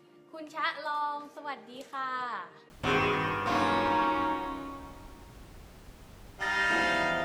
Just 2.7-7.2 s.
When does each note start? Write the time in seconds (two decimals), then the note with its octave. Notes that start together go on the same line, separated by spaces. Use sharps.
2.83 G2 D#3 C4 F#4 G#4
3.46 F#3 A#3 C#4 D#4 F4
6.40 G3 D#4 F5 G5 A6 A#6
6.70 E2 F3 E4